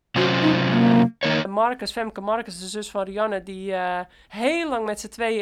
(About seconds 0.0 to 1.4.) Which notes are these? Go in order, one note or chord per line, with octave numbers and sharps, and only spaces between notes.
C3 F#3 C#4 F4 F#4 C5
D#4
A#3
D#3 A#3 D#4 A#4 C#5